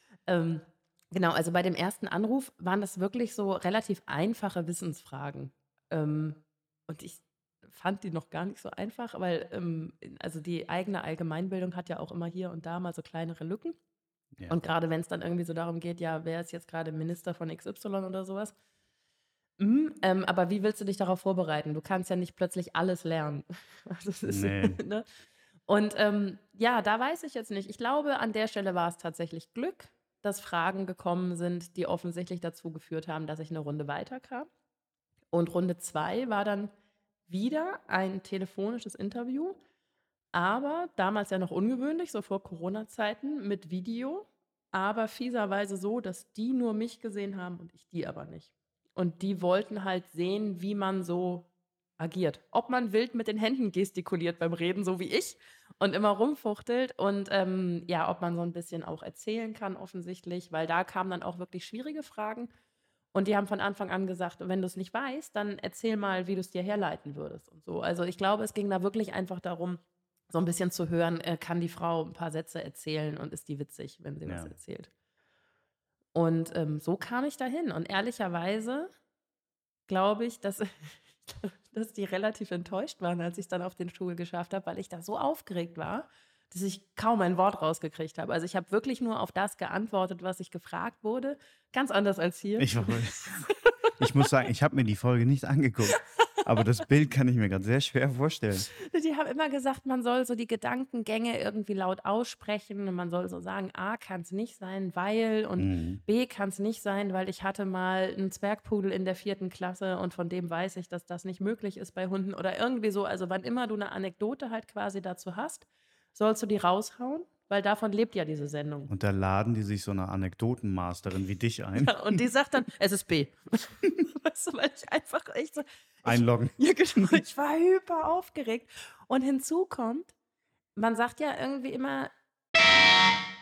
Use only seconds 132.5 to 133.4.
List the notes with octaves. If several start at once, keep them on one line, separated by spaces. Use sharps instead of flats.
A#4 E5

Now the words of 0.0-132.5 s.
Ähm, genau, also bei dem ersten Anruf waren das wirklich so relativ einfache Wissensfragen. Ähm, und ich fand die noch gar nicht so einfach, weil ähm, also die eigene Allgemeinbildung hat ja auch immer hier und da mal so kleinere Lücken. Ja. Und gerade wenn es dann irgendwie so darum geht, ja, wer ist jetzt gerade Minister von XY oder sowas. Mhm, ähm, aber wie willst du dich darauf vorbereiten? Du kannst ja nicht plötzlich alles lernen. Also ist, Nee. ne? Und ähm, ja, da weiß ich jetzt nicht. Ich glaube, an der Stelle war es tatsächlich Glück, dass Fragen gekommen sind, die offensichtlich dazu geführt haben, dass ich eine Runde weiterkam. Und Runde zwei war dann wieder ein telefonisches Interview, aber damals ja noch ungewöhnlich, so vor Corona-Zeiten mit Video, aber fieserweise so, dass die nur mich gesehen haben und ich die aber nicht. Und die wollten halt sehen, wie man so agiert. Ob man wild mit den Händen gestikuliert beim Reden, so wie ich, und immer rumfuchtelt und ähm, ja, ob man so ein bisschen auch erzählen kann, offensichtlich, weil da kamen dann auch wirklich schwierige Fragen. Und die haben von Anfang an gesagt, wenn du es nicht weißt, dann erzähl mal, wie du es dir herleiten würdest und so. Also ich glaube, es ging da wirklich einfach darum, so ein bisschen zu hören, äh, kann die Frau ein paar Sätze erzählen und ist die witzig, wenn sie was Ja. erzählt. Und ähm, so kam ich dahin. Und ehrlicherweise glaube ich, dass, dass die relativ enttäuscht waren, als ich es dann auf den Stuhl geschafft habe, weil ich da so aufgeregt war, dass ich kaum ein Wort rausgekriegt habe. Also ich habe wirklich nur auf das geantwortet, was ich gefragt wurde. Ganz anders als hier. Ich, ich muss sagen, ich habe mir die Folge nicht angeguckt. Aber das Bild kann ich mir gerade sehr schwer vorstellen. Die haben immer gesagt, man soll so die Gedankengänge irgendwie laut aussprechen und man soll so sagen, A kann es nicht sein, weil und Mhm. B kann es nicht sein, weil ich hatte mal einen Zwergpudel in der vierten Klasse und von dem weiß ich, dass das nicht möglich ist bei Hunden oder irgendwie so. Also wann immer du eine Anekdote halt quasi dazu hast, sollst du die raushauen, weil davon lebt ja diese Sendung. Und da laden die sich so eine Anekdotenmasterin wie dich ein. Und die sagt dann, es ist B. weißt du, weil ich einfach echt so, Einloggen. Ja, genau. Ich war hyper aufgeregt. Und hinzu kommt, man sagt ja irgendwie immer,